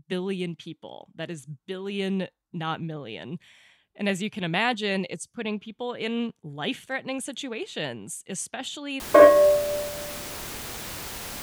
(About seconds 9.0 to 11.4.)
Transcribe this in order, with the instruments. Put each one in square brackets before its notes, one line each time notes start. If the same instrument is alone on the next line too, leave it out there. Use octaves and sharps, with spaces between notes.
[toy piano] G4 D5 E5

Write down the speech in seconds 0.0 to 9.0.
billion people. That is billion, not million. And as you can imagine, it's putting people in life threatening situations, especially